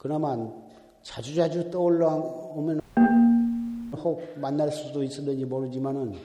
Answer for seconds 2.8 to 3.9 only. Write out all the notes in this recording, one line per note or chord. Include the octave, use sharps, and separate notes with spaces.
A#3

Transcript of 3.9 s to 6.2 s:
혹 만날 수도 있을는지 모르지만은